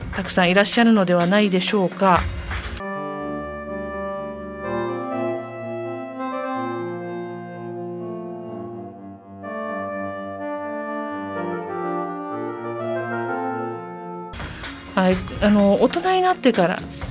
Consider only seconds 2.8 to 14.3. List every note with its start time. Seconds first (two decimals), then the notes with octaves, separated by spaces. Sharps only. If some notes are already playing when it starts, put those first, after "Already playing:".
Already playing: G3 D5
2.95 D3
3.20 D2
3.43 D2
3.67 G3 D5
3.92 G3
4.15 D2
4.40 G3
4.63 A#2 C5
4.87 C4 D5
5.11 A#2 E5
5.36 A#2
5.60 A#2
5.84 C4
6.08 C4
6.19 C5
6.31 C4 D5
6.43 C5
6.55 A#2
6.79 F3
7.04 A#2
7.27 F3
7.51 A#2
7.75 F3
7.99 A3
8.23 A#2
8.47 G2
8.71 G2
8.95 G2
9.20 G2
9.43 A3 D5
9.68 G2
9.92 G2
10.15 G2
10.40 D4 D5
10.63 A3
10.88 D4
11.12 G2
11.35 F3 A#4
11.51 A4
11.59 F3
11.68 G4
11.84 D4
12.08 D4
12.31 A#2 A4
12.47 A#4
12.55 A#2
12.63 D5
12.79 A#2 E5
12.95 C5
13.03 A#2
13.11 A#4
13.27 C4 A4
13.51 A#2
13.75 F3
14.00 F3